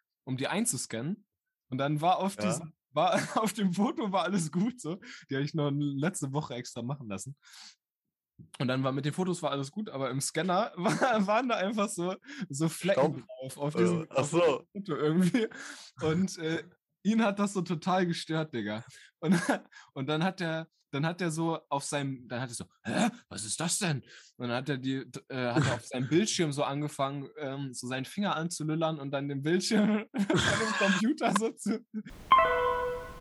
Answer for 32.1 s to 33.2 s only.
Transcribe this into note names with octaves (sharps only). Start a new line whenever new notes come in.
C6
E5
B4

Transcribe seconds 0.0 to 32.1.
um die einzuscannen. Und dann war auf Ja. diesem, war auf dem Foto war alles gut so. Die habe ich noch letzte Woche extra machen lassen. Und dann war mit den Fotos war alles gut, aber im Scanner war, waren da einfach so, so Flecken Staub. drauf auf diesem, Äh, ach so. Foto irgendwie. Und äh, ihn hat das so total gestört, Digga. Und, und dann hat er, dann hat er so auf seinem, dann hat er so, hä, was ist das denn? Und dann hat er die, äh, hat er auf seinem Bildschirm so angefangen, ähm, so seinen Finger anzulüllern und dann den Bildschirm von dem Computer so zu,